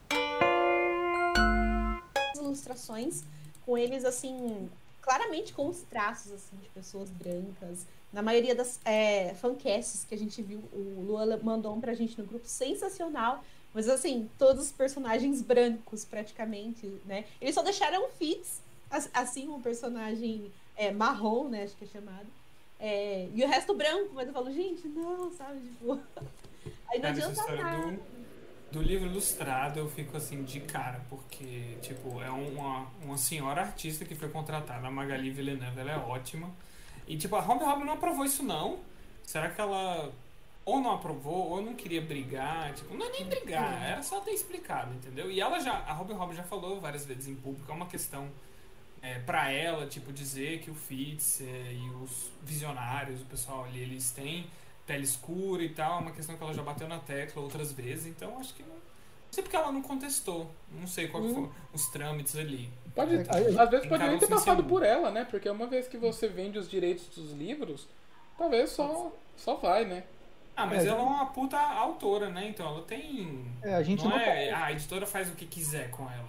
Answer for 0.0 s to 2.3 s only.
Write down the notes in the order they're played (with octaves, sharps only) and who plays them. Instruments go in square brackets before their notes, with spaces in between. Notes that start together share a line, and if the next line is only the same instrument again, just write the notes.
[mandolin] D4 B4
[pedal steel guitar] F4 [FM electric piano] C#5
[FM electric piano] F5 F6
[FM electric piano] G1 A3 E6 [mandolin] F#6
[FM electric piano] C#5 [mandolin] G#5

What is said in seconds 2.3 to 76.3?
as ilustrações com eles assim, claramente com os traços assim de pessoas brancas. Na maioria das é, fancasts que a gente viu, o Lua mandou um pra gente no grupo sensacional. Mas assim, todos os personagens brancos, praticamente, né? Eles só deixaram Fitz, assim, um personagem é, marrom, né? Acho que é chamado. É, e o resto branco, mas eu falo, gente, não, sabe? Tipo. Aí não é, adianta nada. Do, do, livro ilustrado eu fico assim de cara, porque, tipo, é uma, uma senhora artista que foi contratada, a Magali Villeneuve, ela é ótima. E, tipo, a Robin Robin não aprovou isso, não. Será que ela ou não aprovou, ou não queria brigar, tipo, não é nem brigar, era só ter explicado, entendeu? E ela já, a Robin Robin já falou várias vezes em público, é uma questão é, para ela, tipo, dizer que o Fitz é, e os visionários, o pessoal ali, eles têm pele escura e tal, é uma questão que ela já bateu na tecla outras vezes, então acho que não. Não sei porque ela não contestou. Não sei qual hum. foram os trâmites ali. Pode, às vezes pode nem ter passado por ela, né? Porque uma vez que você vende os direitos dos livros, talvez só, só vai, né? Ah, mas é, ela é uma puta autora, né? Então ela tem. É, a gente não, não é. Ah, a editora faz o que quiser com ela.